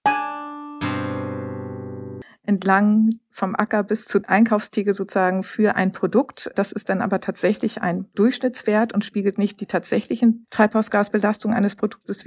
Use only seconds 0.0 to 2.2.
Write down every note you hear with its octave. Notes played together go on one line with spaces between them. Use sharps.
D4 G#5
G2 B2 C4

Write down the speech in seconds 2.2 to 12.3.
entlang vom Acker bis zur Einkaufstheke sozusagen für ein Produkt. Das ist dann aber tatsächlich ein Durchschnittswert und spiegelt nicht die tatsächlichen Treibhausgasbelastungen eines Produktes